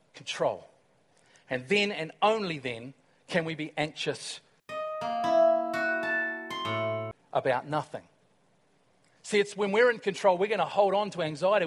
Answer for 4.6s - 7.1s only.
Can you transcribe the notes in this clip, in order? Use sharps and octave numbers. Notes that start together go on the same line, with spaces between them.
D#5
A#3
E4
F#4
A5
C6
A2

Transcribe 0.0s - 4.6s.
control. And then and only then can we be anxious